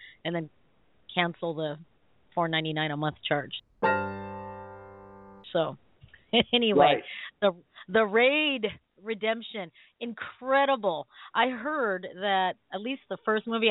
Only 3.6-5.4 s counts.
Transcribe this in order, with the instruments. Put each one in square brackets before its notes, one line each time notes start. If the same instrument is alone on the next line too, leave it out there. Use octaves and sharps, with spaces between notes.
[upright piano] G2 C5 A5 F6 A#6 E7